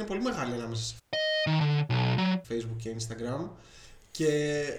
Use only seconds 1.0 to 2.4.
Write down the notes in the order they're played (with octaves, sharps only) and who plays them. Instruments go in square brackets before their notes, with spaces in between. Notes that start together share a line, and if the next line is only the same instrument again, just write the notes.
[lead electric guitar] D#5
D#3
D3
B1
F#3